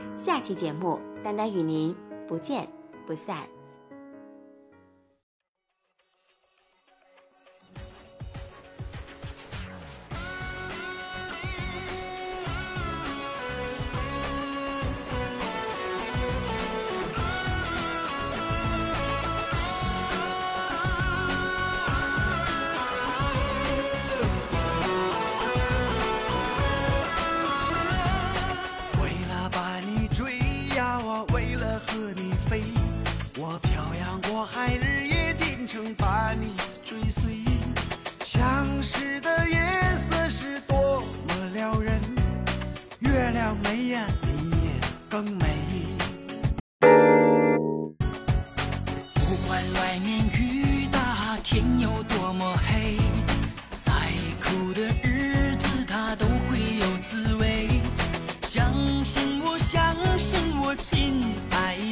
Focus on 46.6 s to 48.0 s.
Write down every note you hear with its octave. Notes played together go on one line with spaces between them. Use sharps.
D#2 A#3 D4 G#4 B4 A#5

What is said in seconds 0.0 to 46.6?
下期节目，丹丹与您不见不散。还日夜兼程把你追随相识的夜色是多么撩人月亮美呀你也更美。